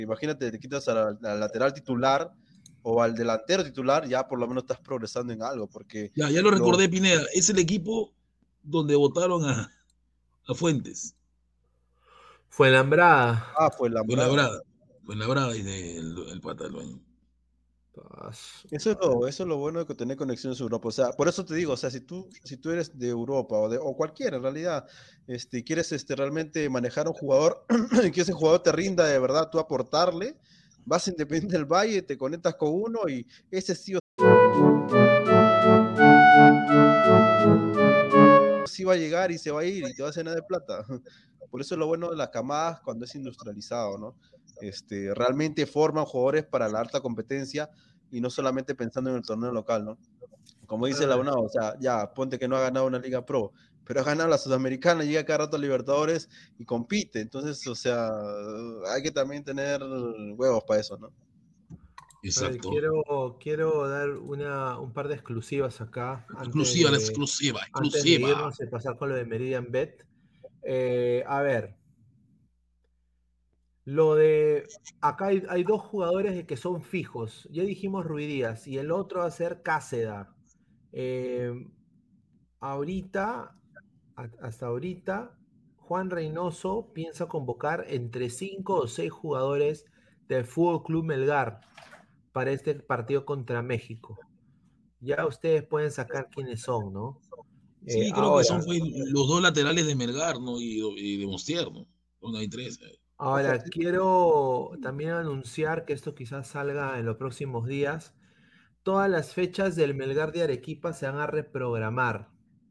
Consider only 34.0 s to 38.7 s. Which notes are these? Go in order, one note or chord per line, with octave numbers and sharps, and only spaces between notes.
A2 F#3 A3 B4
D3 F#3 A3
B2 G#3 D5
A2 F#3 A3 E5
A2 F#3 A3
D3 A3 F#5
D3 A3
D3 A3 E5
A2 F#3 A3
A2 E3 G#3
C#3 G#3 D5
D3 G#3 C#5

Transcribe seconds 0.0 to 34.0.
imagínate, te quitas al, al lateral titular o al delantero titular, ya por lo menos estás progresando en algo, porque... Ya, ya lo recordé, Pineda. Es el equipo donde votaron a, a Fuentes. Fue Lambrada. Ah, fue la Fue la brada. Fue la brada, dice el, el pata del baño. Eso es, lo, bueno de tener conexiones en Europa. O sea, por eso te digo, o sea, si tú, si tú eres de Europa o, de, o cualquiera en realidad, este, quieres este, realmente manejar a un jugador, que ese jugador te rinda de verdad, tú aportarle, vas a Independiente del Valle, te conectas con uno y ese sí o